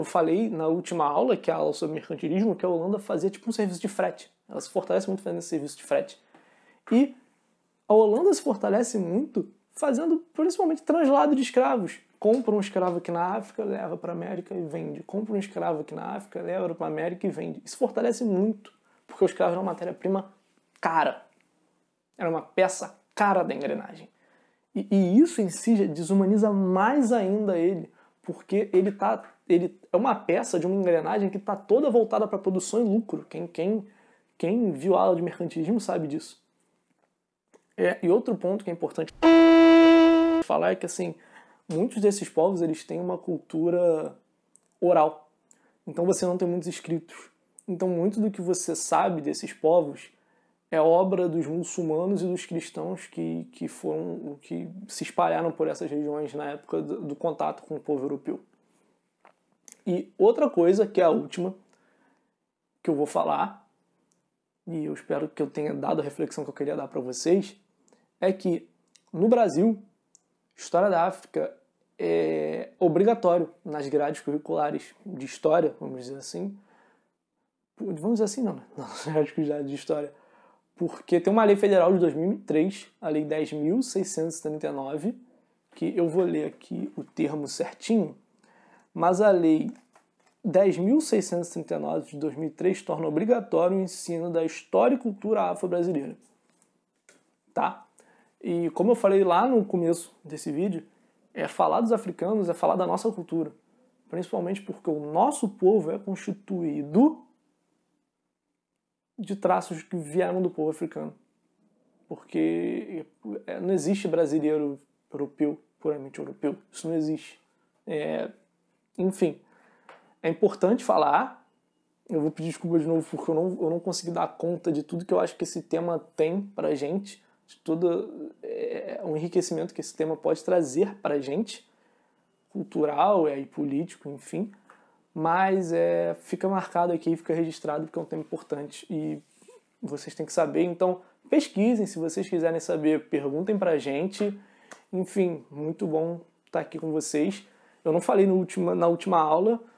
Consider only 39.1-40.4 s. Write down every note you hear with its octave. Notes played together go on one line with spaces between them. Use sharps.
E4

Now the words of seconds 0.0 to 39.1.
falei na última aula, que é a aula sobre mercantilismo, que a Holanda fazia tipo um serviço de frete. Ela se fortalece muito fazendo esse serviço de frete. E a Holanda se fortalece muito fazendo principalmente translado de escravos. Compra um escravo aqui na África, leva para a América e vende. Compra um escravo aqui na África, leva para a América e vende. Isso fortalece muito, porque o escravo era uma matéria-prima cara. Era uma peça cara da engrenagem. E, e, isso em si desumaniza mais ainda ele, porque ele tá, ele é uma peça de uma engrenagem que está toda voltada para produção e lucro. Quem, quem, quem viu a aula de mercantilismo sabe disso. É, e outro ponto que é importante